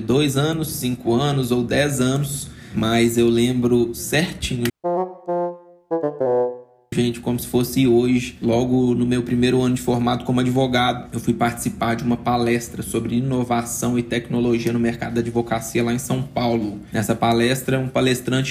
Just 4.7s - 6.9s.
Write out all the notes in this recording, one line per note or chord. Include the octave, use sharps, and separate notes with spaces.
F3
F#3
F3
E3
D3
C3
B2